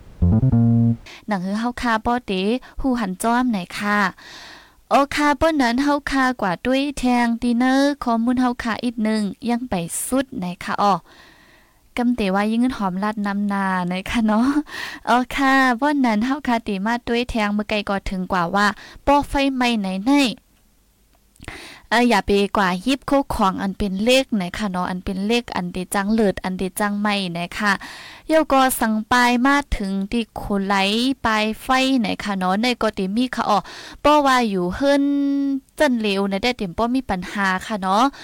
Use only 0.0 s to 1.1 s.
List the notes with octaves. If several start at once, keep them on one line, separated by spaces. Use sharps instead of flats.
F2
A2
C3
A#2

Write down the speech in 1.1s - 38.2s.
หนังหือเฮาคาป้อเตหูหันจ้อมในค่ะโอคาป้นนั้นเฮาคากว่าด้วยแทงดีเนอร์ข้อมูลเฮาคาอีกหนึ่งยังไปสุดในค่ะอ๋อกำเตว่ายิ่งหอมลัดน้ำนานะคะเนาะอ๋อค่ะวันนั้นเฮาคาติมาด้วยแทงเมื่อไกลก็ถึงกว่าว่าป้อไฟไหม้ไหนไหนเอออย่าไปกว่ายิบโคของอันเป็นเลขไหนค่ะเนาะอันเป็นเลขอันเดจังเลิดอันเดจังไม่นะคะเยาก็สั่งปลายมาถึงที่โคไหลปลายไฟไหนค่ะเนาะในก็ติมีค่ะอ๋อป้อว่าอยู่เฮิรนจันเหลวในได้เต็มป้อมีปัญหาค่ะเนาะ